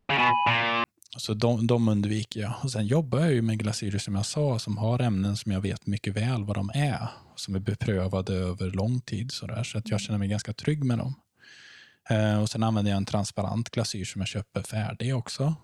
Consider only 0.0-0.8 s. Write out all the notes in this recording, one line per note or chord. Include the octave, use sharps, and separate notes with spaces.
C#3
B2 G#5 B5
A#2